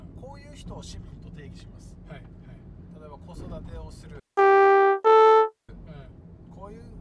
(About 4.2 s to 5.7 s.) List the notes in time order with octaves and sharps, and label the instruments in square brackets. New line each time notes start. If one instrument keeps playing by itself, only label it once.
[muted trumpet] G4
A4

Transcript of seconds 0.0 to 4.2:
うん。こういう人を市民と定義します。はいはい。例えば子育てをする。